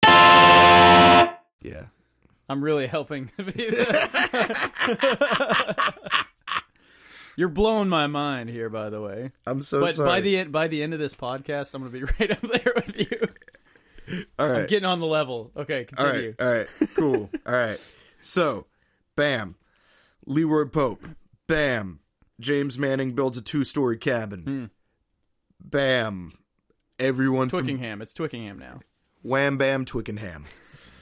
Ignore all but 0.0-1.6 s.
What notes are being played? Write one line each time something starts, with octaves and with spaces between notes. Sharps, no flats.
F4 A4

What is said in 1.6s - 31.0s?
Yeah. I'm really helping. You're blowing my mind here, by the way. I'm so But sorry. by the end, by the end of this podcast, I'm gonna be right up there with you. All right. Getting on the level. Okay, continue. right. All right. Cool. all right. So, bam. Leroy Pope. Bam. James Manning builds a two-story cabin. Hmm. Bam. Everyone from Twickenham. It's Twickenham now. Wham Bam Twickenham.